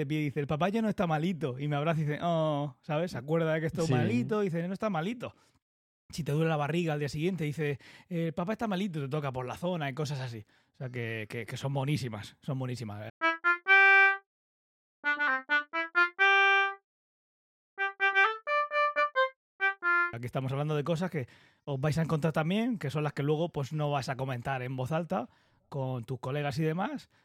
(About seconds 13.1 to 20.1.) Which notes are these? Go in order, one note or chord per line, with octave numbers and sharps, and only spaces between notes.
E4
F4
G4
D4
D4
C4
D4
E4
F4
G4
G4
G4
G4
A4
D5
D5
D5
C5
G4
F4